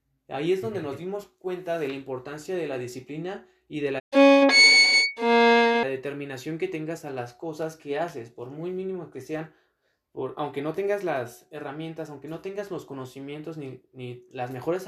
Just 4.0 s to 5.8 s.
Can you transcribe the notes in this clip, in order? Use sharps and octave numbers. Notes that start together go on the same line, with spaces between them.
C#4
C#7
A#3